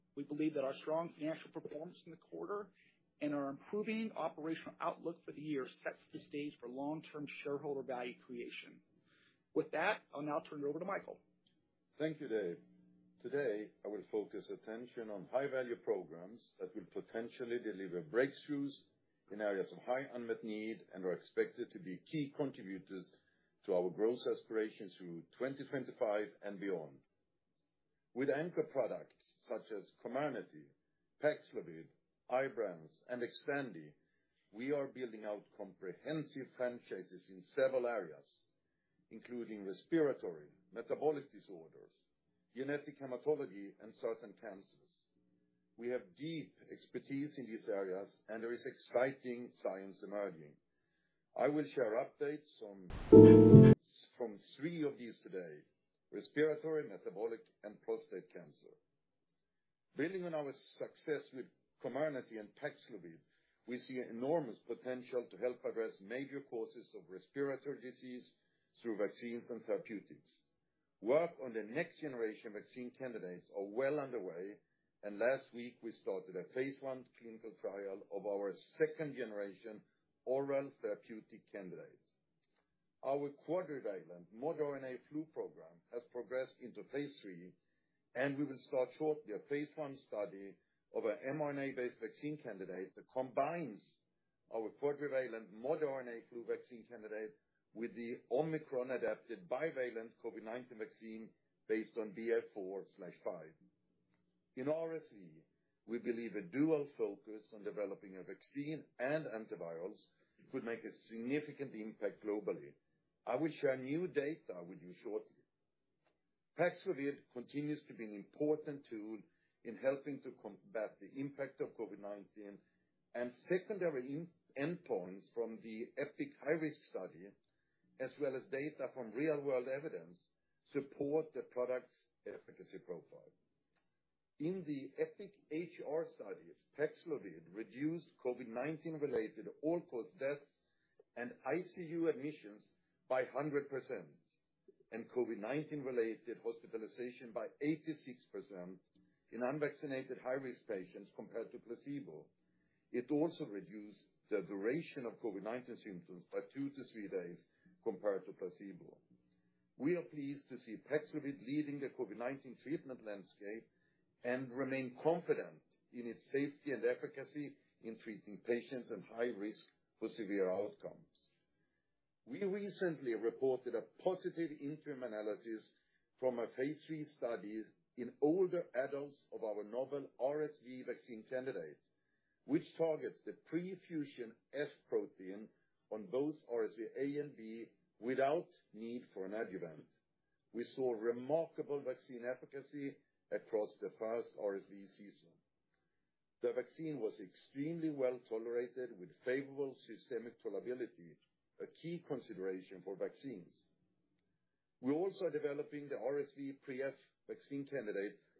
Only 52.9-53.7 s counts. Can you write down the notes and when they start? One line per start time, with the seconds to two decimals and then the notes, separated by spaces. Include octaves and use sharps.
53.12 A2 F3 A#3 D#4 A4
53.51 C3 F3 A3